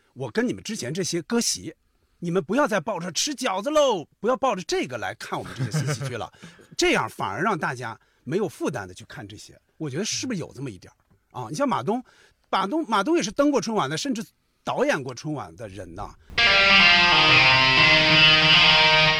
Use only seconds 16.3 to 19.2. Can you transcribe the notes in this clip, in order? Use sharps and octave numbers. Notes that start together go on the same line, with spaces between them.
A#3
G3
G3
F3
D#3
C3
D#3
D#3
D#3
F3
D#3